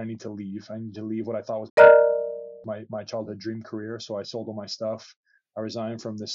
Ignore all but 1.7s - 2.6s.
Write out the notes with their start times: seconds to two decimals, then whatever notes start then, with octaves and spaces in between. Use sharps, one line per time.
1.77 A#4 D5 D#5 A#5 F6 F#6